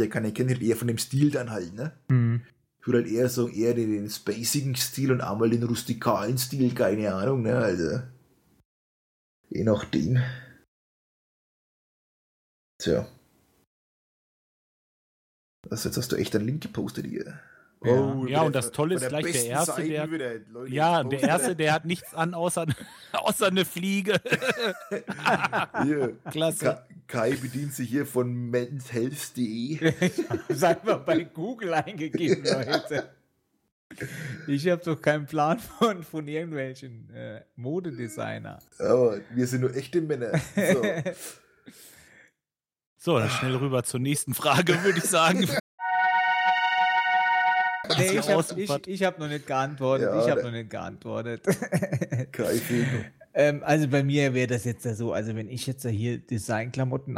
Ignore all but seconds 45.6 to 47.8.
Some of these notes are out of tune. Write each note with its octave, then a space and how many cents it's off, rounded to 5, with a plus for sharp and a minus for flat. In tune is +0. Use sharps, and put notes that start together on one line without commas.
F#5 +0 A#5 +0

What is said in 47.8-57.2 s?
nee, ich habe ich, ich hab noch nicht geantwortet. Ja, ich habe noch nicht geantwortet. Ähm, also bei mir wäre das jetzt ja so, also wenn ich jetzt hier Designklamotten